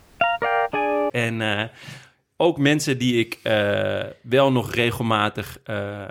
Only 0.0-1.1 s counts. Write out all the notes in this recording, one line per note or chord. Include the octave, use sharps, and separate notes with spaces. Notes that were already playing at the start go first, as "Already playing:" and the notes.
F5 A#5
A#4 D5 F5 G5
D4 G#4 D5 G#5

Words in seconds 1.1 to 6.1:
En ook mensen die ik wel nog regelmatig